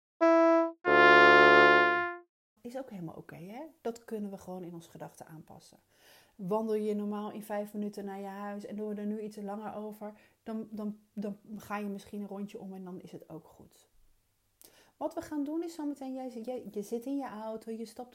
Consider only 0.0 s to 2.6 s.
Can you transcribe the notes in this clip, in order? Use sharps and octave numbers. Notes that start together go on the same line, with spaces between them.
E4
D2 F4